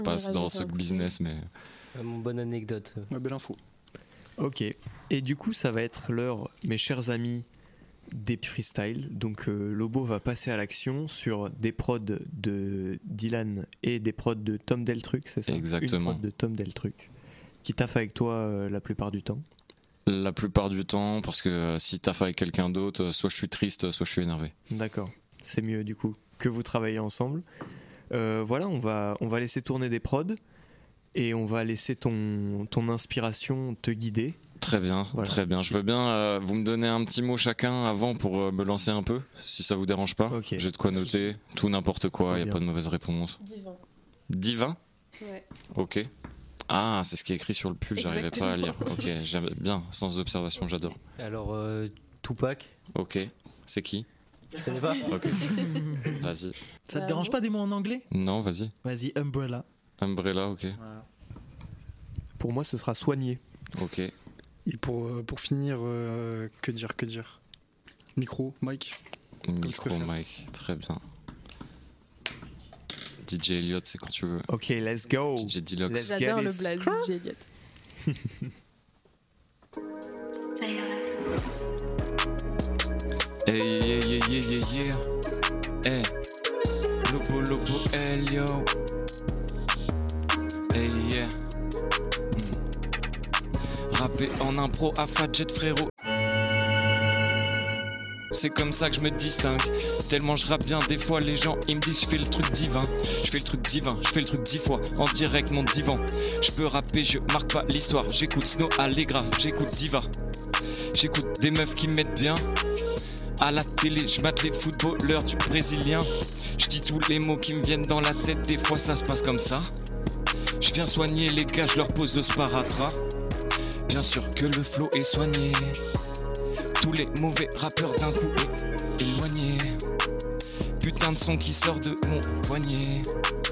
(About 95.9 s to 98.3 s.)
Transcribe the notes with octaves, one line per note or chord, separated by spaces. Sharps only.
G#1 A2 A4 C#5 F#6 C#7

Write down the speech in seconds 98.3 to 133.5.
c'est comme ça que je me distingue. Tellement je rappe bien, des fois les gens ils me disent je fais le truc divin. Je fais le truc divin, je fais le truc dix fois en direct mon divan. Je peux rapper, je marque pas l'histoire. J'écoute Snow Allegra, j'écoute Diva. J'écoute des meufs qui me mettent bien. À la télé, je mate les footballeurs du brésilien. Je dis tous les mots qui me viennent dans la tête, des fois ça se passe comme ça. Je viens soigner les gars, je leur pose le sparadrap. Bien sûr que le flow est soigné. Tous les mauvais rappeurs d'un coup éloignés. Putain de son qui sort de mon poignet.